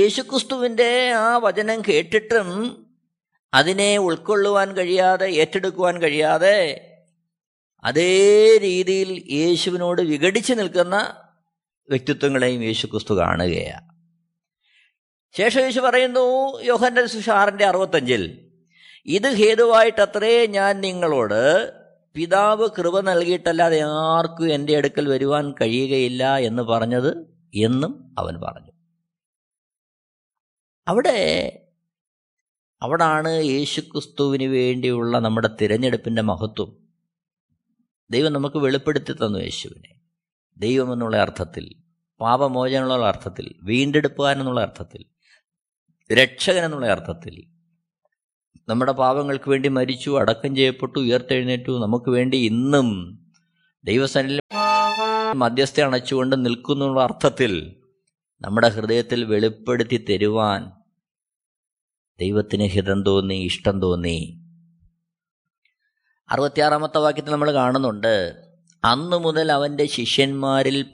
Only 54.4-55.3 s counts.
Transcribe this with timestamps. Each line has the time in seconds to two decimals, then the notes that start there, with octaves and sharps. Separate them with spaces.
54.53 G#3 A5
54.99 A3